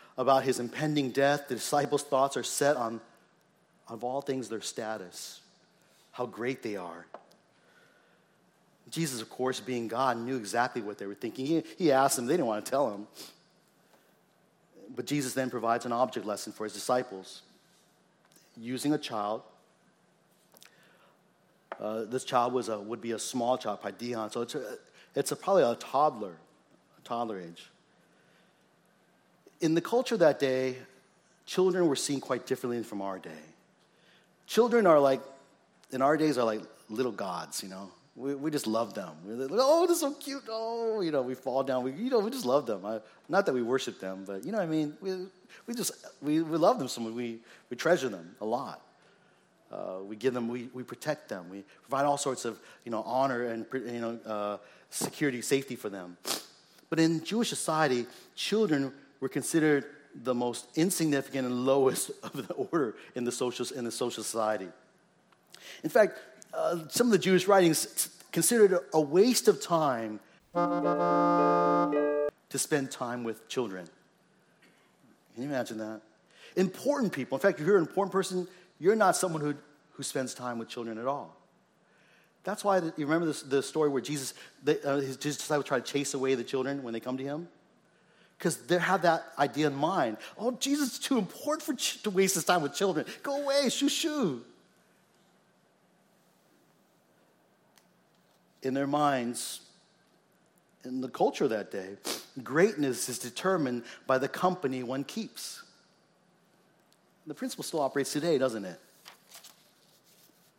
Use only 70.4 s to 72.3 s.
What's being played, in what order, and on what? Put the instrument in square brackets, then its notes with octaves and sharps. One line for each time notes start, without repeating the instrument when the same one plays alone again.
[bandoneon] F3 [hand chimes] D4
[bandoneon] F3
[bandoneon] F3 [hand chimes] A4 D5
[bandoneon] F3
[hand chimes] D4
A4 D5
D4
A4 D5